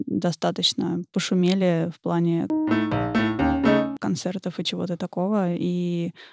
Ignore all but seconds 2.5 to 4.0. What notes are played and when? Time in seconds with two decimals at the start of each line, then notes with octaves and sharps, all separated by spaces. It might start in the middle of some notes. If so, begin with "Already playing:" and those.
Already playing: D#4
2.67 A2 A3
2.92 A#1
3.15 A2 A3
3.38 D#2 C#4
3.63 C#3 A3 D#4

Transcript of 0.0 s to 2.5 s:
достаточно пошумели в плане